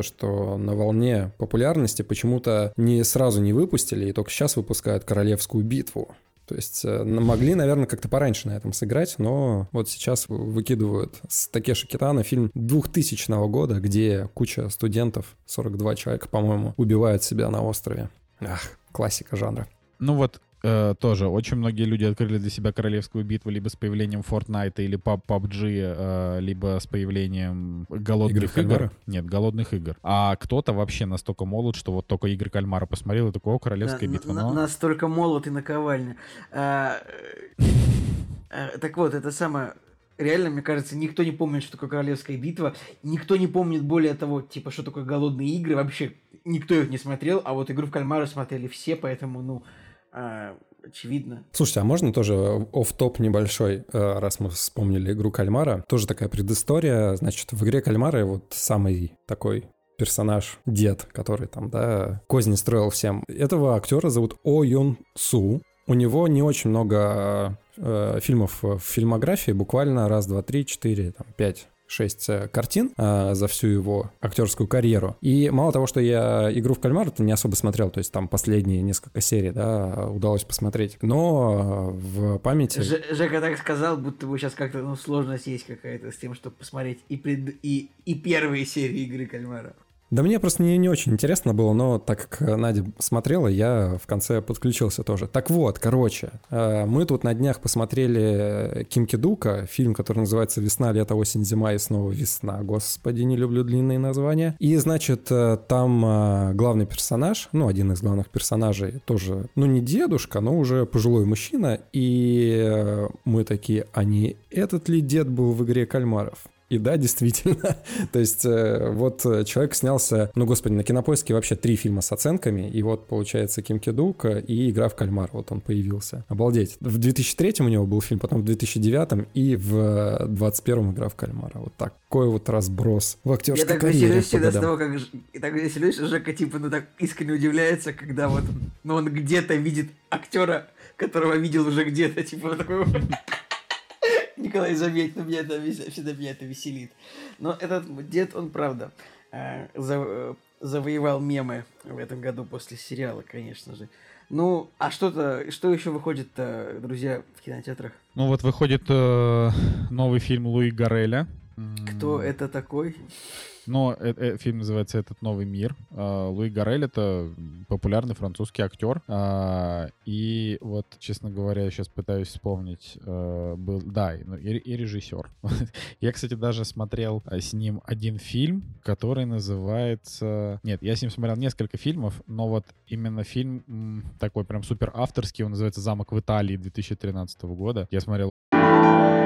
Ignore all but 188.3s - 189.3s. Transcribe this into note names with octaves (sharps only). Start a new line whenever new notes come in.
G2 E3 A3 G5
B5
A5
G5
D5